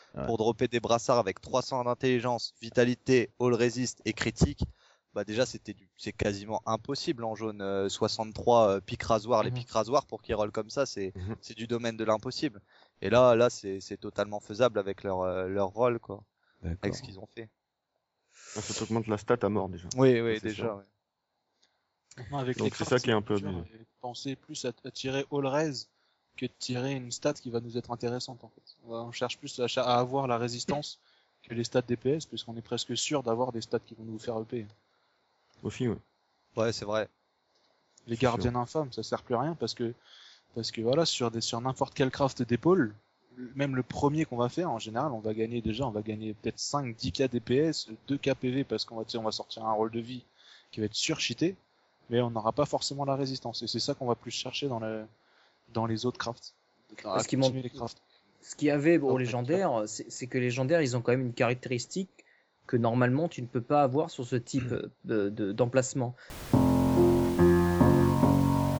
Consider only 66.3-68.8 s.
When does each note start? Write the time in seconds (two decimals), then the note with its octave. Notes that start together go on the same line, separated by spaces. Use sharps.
66.53 F1
66.96 F3
67.38 F2
67.81 F#1
68.23 F#1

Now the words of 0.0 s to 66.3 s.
Ouais. Pour dropper des brassards avec 300 d'intelligence, vitalité, all resist et critique, bah déjà c'était du c'est quasiment impossible en jaune euh, 63 euh, pics rasoirs, les Mhm. pics rasoirs pour qu'ils rollent comme ça, c'est Mhm. c'est du domaine de l'impossible. Et là là c'est c'est totalement faisable avec leur euh, leur roll quoi, D'accord. avec ce qu'ils ont fait. Ah, Ça t'augmente la stat à mort déjà. Oui, oui, déjà. ouais. Avec Donc c'est ça qui est un peu Penser plus à, à tirer all res que de tirer une stat qui va nous être intéressante en fait. On, cherche plus à avoir la résistance que les stats DPS puisqu'on est presque sûr d'avoir des stats qui vont nous faire EP. Aussi, ouais. Ouais, c'est vrai. Les gardiens infâmes, ça sert plus à rien parce que parce que voilà sur des sur n'importe quel craft d'épaule, même le premier qu'on va faire en général, on va gagner déjà, on va gagner peut-être 5 10 k DPS, 2 k PV parce qu'on va tu sais, on va sortir un rôle de vie qui va être surcheaté, mais on n'aura pas forcément la résistance et c'est ça qu'on va plus chercher dans le dans les autres crafts. Les crafts. Ce qu'il y avait aux mais légendaires, c'est c'est que les légendaires, ils ont quand même une caractéristique que normalement tu ne peux pas avoir sur ce type de- de- d'emplacement.